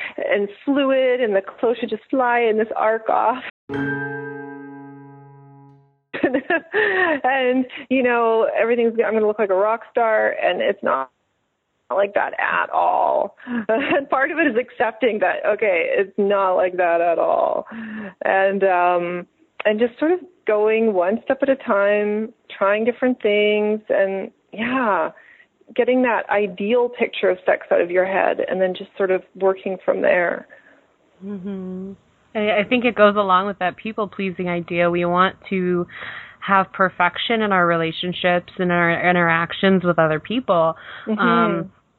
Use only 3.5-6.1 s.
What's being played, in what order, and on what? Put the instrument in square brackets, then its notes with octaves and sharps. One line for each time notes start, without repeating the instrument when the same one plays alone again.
[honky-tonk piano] C#3 G6 [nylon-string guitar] G#4 A4